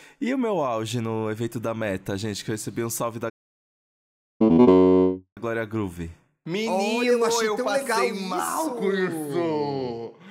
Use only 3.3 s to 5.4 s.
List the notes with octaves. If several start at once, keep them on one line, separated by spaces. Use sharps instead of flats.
A2
E2
B2
F#2